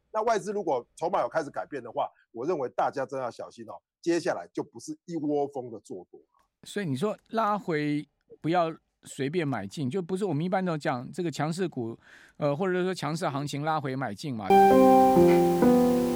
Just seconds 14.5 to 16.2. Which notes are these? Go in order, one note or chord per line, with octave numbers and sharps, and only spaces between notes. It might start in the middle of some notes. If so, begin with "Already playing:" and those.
Already playing: G3 G5
C4
F3
B3